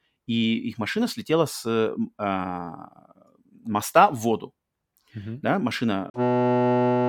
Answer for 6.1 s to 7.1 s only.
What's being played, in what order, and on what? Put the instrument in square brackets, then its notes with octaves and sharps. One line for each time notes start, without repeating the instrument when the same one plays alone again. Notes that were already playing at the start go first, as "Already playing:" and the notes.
[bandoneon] B2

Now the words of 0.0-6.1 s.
и их машина слетела с а, моста в воду. Uh-huh. Да, машина,